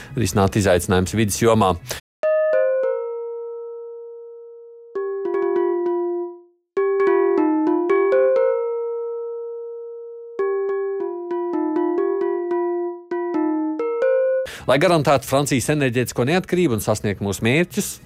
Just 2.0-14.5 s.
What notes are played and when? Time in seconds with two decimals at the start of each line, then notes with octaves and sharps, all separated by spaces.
2.23 D#5
2.53 C5
2.83 A#4
4.95 G4
5.25 F4
5.34 G4
5.42 F4
5.56 F4
5.86 F4
6.77 G4
7.00 G4
7.07 F4
7.38 D#4
7.67 F4
7.90 G4
8.12 C5
8.36 A#4
10.39 G4
10.69 G4
11.00 F4
11.31 F4
11.53 D#4
11.76 F4
11.98 G4
12.21 F4
12.51 F4
13.11 F4
13.34 D#4
13.79 A#4
14.02 C5